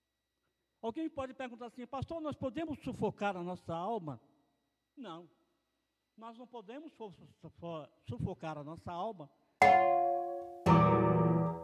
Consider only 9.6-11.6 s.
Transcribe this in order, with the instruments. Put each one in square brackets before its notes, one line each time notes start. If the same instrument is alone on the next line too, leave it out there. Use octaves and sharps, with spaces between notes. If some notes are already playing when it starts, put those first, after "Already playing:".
[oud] F4 [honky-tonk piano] C#5 [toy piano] F#5
[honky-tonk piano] E2 A#5 D6 [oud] A#2 F#3 G3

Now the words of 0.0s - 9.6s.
Alguém pode perguntar assim, pastor, nós podemos sufocar a nossa alma? Não, nós não podemos sufocar a nossa alma,